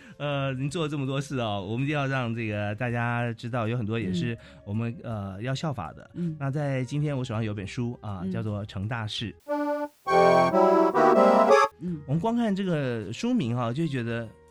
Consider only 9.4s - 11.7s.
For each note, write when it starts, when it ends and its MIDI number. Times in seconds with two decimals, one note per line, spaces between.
9.49 9.84 62
10.07 10.49 41
10.07 10.49 48
10.07 10.49 79
10.07 10.49 85
10.52 10.89 54
10.52 10.89 55
10.52 10.89 64
10.94 11.12 51
10.94 11.12 58
10.94 11.12 59
10.94 11.12 64
10.94 11.12 66
10.94 11.12 67
11.14 11.49 55
11.14 11.49 56
11.14 11.49 58
11.14 11.49 60
11.14 11.49 76
11.50 11.64 68
11.50 11.64 69
11.50 11.64 73
11.50 11.64 86
11.50 11.64 87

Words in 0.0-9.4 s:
呃，您做了这么多事哦，我们一定要让这个大家知道，有很多也是我们呃要效法的。嗯，那在今天我手上有本书啊，叫做《成大事》。